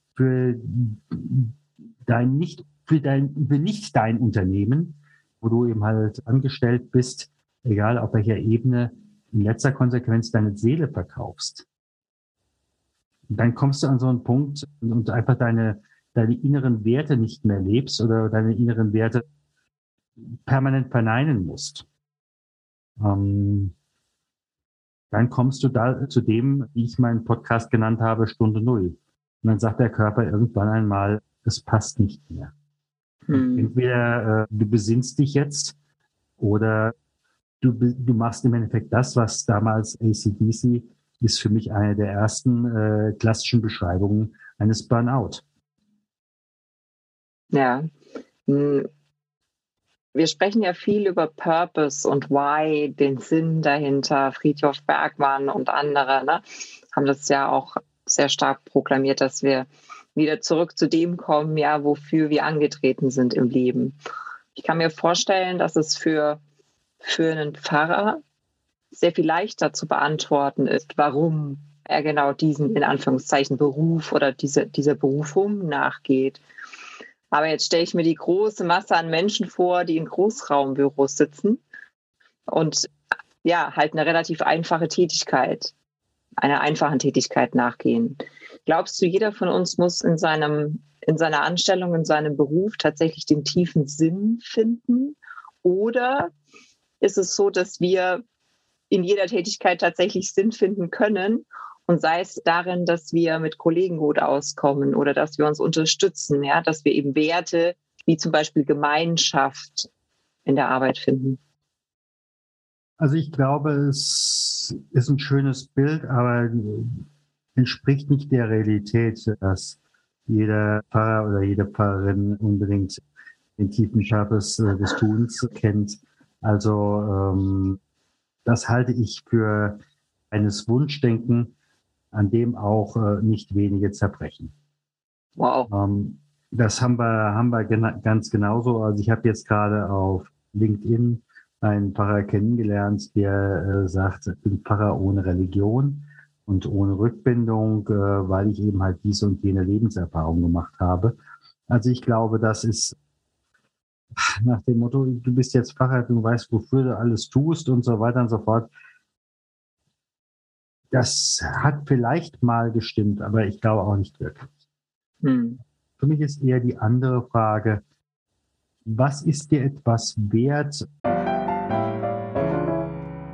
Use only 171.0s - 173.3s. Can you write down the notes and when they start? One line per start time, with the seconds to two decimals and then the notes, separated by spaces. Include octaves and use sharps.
171.04 G1 G2 F3 D5 F5
171.26 E5 G5
171.48 F5 A5
171.69 A2 G3 A#3 E4 E5 G5
172.03 D5 F5
172.35 C#2 C#3 E3 C#5 E5
172.51 D4 F4
172.67 C#4 E4